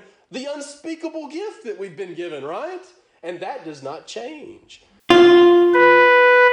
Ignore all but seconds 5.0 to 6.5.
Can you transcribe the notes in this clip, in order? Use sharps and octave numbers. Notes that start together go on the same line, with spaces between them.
F4
B4